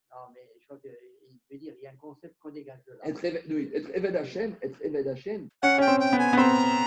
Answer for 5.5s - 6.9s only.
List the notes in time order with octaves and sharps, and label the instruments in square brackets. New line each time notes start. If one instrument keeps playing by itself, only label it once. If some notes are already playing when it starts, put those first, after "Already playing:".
[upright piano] C#4 [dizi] F#5
[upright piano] C#4 [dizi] G5
[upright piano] C4
[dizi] G5
[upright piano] B3
[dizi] G#5
[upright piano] B3
[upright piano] C4 [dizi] B5
[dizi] A#5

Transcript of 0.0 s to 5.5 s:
Non, mais je crois qu'il veut dire il y a un concept qu'on dégage de là. Être Eved, oui, être Eved